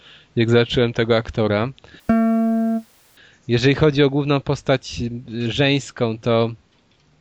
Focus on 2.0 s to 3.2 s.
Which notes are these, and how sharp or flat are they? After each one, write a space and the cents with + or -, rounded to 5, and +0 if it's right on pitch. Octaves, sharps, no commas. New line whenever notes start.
A3 +45